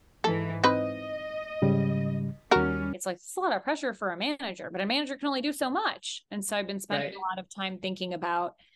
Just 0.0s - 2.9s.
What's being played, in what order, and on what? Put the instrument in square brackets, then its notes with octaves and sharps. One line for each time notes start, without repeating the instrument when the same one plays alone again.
[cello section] G#2 E3 [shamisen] A4
[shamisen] C4 D#4 B4 [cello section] D#5
[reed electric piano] G#2 C#3 G3
[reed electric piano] D#2 F6 [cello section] G3 C#4 [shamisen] F#4 A#4